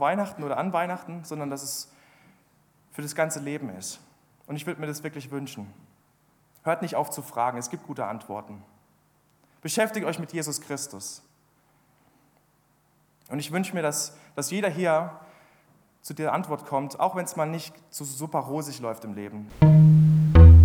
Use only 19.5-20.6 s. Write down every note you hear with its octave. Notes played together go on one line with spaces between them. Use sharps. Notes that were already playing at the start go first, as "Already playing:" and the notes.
D#3
E2